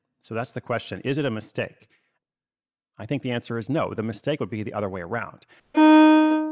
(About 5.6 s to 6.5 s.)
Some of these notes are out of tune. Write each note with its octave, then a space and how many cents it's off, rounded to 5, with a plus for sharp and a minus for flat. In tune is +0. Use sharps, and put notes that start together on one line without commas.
D#4 -10